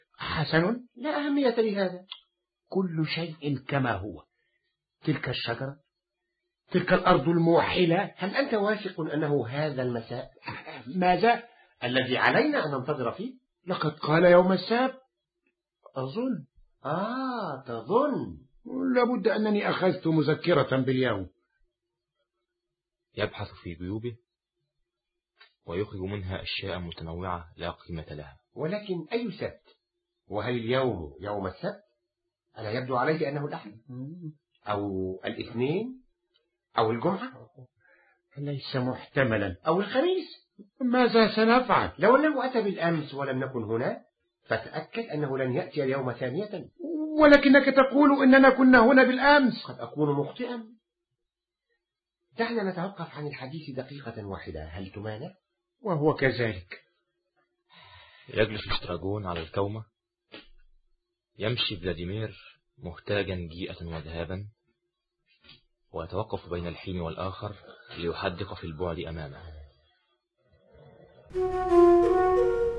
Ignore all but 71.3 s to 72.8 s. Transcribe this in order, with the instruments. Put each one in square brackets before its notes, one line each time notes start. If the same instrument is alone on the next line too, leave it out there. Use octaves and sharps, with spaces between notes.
[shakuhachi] F#4
F#4
F4
A#4
F#4
B4
A#4